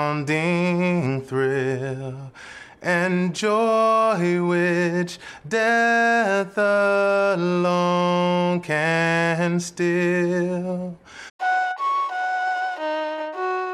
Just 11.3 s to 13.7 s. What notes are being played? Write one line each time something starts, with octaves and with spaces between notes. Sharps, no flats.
F#5
C#6
F#5
D#4
F#4